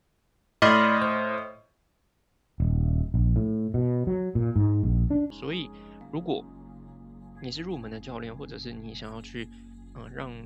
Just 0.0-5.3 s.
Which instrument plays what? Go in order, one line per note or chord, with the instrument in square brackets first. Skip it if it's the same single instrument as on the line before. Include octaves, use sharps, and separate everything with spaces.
[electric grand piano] A2 D#5 F6 [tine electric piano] D5 B5 C6
[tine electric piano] C5
[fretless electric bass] D#1
A#1
A2
B2
F#3
A#2
G#2
A#1
D4